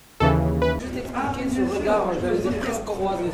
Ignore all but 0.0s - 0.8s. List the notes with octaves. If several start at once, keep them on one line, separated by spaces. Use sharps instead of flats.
D#2 C#3 E3 A4
B4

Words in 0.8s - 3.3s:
juste expliquer ce regard, j'allais dire presque croisé.